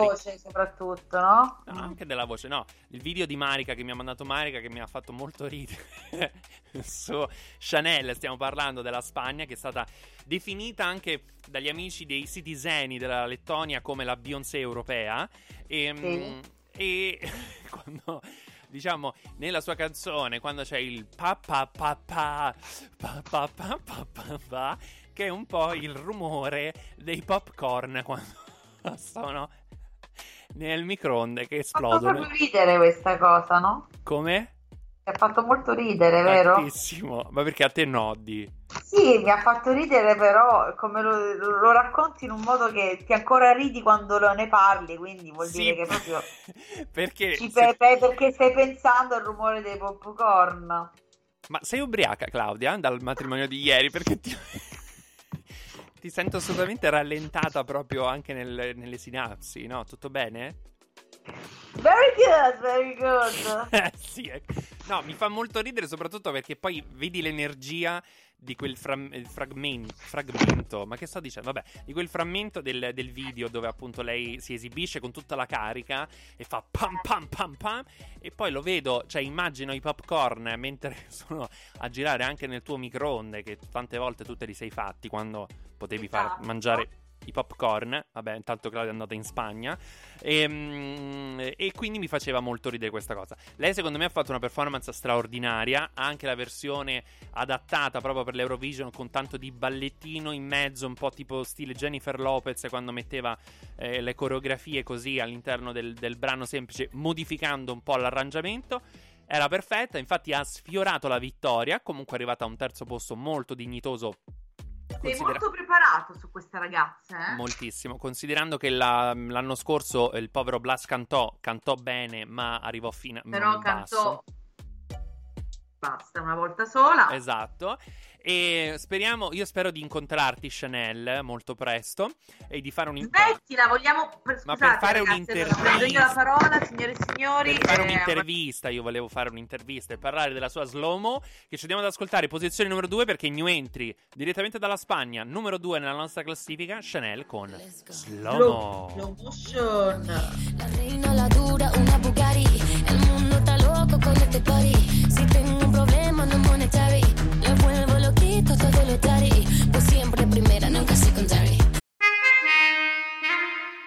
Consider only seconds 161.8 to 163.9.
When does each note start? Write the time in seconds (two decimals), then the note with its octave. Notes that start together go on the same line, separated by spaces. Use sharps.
162.02 G#4
162.23 C5
162.45 D#4
163.23 D#4
163.29 F4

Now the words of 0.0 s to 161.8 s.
voce soprattutto, no? No, anche della voce, no. Il video di Marica che mi ha mandato Marica che mi ha fatto molto ridere su Chanel. Stiamo parlando della Spagna che è stata definita anche dagli amici dei citizeni della Lettonia come la Beyoncé europea. E, mm, e quando. Diciamo, nella sua canzone, quando c'è il pa pa pa pa pa pa pa pa pa pa, che è un po' il rumore dei popcorn quando sono nel microonde che Ha fatto esplodono. proprio ridere questa cosa, no? Come? Mi ha fatto molto ridere, vero? Tantissimo. Ma perché a te nodi? Sì, mi ha fatto ridere, però come lo, lo racconti in un modo che ti ancora ridi quando ne parli, quindi vuol Sì. dire che proprio Perché? se- pe- pe- perché stai pensando al rumore dei popcorn. Ma sei ubriaca, Claudia, dal matrimonio di ieri? Perché ti... ti sento assolutamente rallentata proprio anche nel- nelle sinapsi, no? Tutto bene? Very good, very good. Eh, sì, ecco. No, mi fa molto ridere soprattutto perché poi vedi l'energia di quel fram- eh, fragmen- fragmento, ma che sto dicendo? Vabbè, di quel frammento del, del video dove appunto lei si esibisce con tutta la carica e fa pam pam pam pam e poi lo vedo, cioè immagino i popcorn mentre sono a girare anche nel tuo microonde che tante volte tu te li sei fatti quando potevi far Esatto. mangiare i popcorn, vabbè, intanto Claudia è andata in Spagna e, mm, e quindi mi faceva molto ridere questa cosa. Lei secondo me ha fatto una performance straordinaria, anche la versione adattata proprio per l'Eurovision con tanto di ballettino in mezzo, un po' tipo stile Jennifer Lopez quando metteva eh, le coreografie così all'interno del, del brano semplice, modificando un po' l'arrangiamento. Era perfetta, infatti ha sfiorato la vittoria, comunque è arrivata a un terzo posto molto dignitoso Sei Considera- molto preparato su questa ragazza, eh? Moltissimo, considerando che la- l'anno scorso il povero Blas cantò, cantò bene, ma arrivò fino a Però in basso. Basta una volta sola. Esatto. E speriamo, io spero di incontrarti, Chanel, molto presto e di fare un incontro. Smettila, vogliamo per, Ma scusate, per fare ragazzi, un'intervista- io la parola, signore e signori. Per fare eh, un'intervista, io volevo fare un'intervista e parlare della sua slow-mo che ci andiamo ad ascoltare, posizione numero 2 perché new entry direttamente dalla Spagna, numero 2 nella nostra classifica, Chanel con slow-mo. Slow motion. La reina, la dura, una Bugatti. El mundo está loco con este party. Si tengo un problema, no monetary. Le vuelvo loquito todo lo tari. Pues siempre primera, nunca secondary.